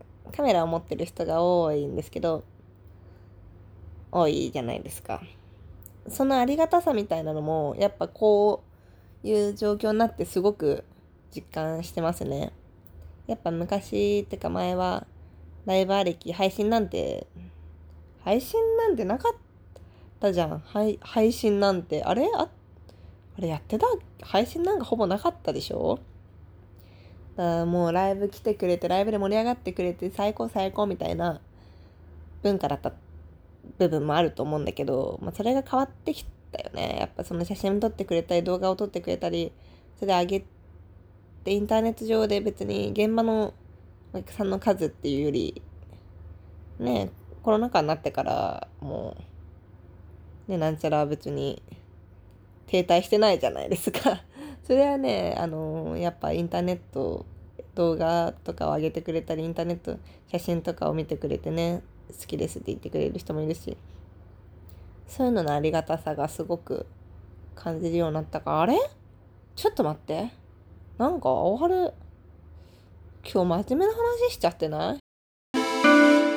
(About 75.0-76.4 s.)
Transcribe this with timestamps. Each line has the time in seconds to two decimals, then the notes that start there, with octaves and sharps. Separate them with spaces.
75.54 C4 E4 A4
75.84 D4